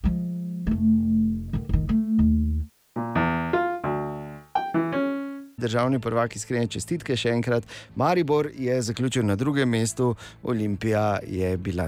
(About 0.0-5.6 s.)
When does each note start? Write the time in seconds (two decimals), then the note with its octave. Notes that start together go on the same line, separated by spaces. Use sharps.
0.04 F3 G#3
0.67 F1 A3
1.53 D3 D#3
1.69 F1 D#3
1.89 A3
2.19 D#2
2.96 A#2
3.15 E2
3.53 F4
3.84 D2
4.55 G5
4.74 E3
4.92 C#4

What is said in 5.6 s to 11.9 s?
državni prvak, iskrene čestitke še enkrat. Maribor je zaključil na drugem mestu, Olimpija je bila